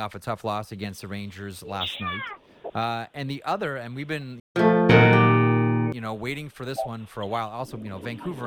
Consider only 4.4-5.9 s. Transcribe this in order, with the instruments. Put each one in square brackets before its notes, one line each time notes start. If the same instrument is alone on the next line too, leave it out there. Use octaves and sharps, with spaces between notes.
[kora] F3 A3
[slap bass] A#2 [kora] D#3 F#3 A#4
[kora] G4